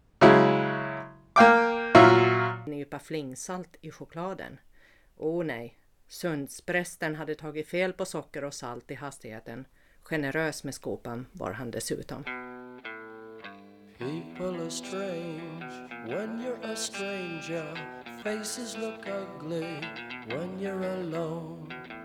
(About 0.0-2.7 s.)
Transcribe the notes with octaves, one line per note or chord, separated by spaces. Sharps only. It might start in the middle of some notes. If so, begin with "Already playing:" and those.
C#3 F#3 G#3 E4
A#3 F5 G5 D6
A#2 F#3 F4 F#4 E5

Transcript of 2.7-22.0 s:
nypa flingsalt i chokladen. O oh, nej, Sundsprästen hade tagit fel på socker och salt i hastigheten. Generös med skopan var han dessutom. People are strange when you're a stranger. Faces look ugly when you're alone.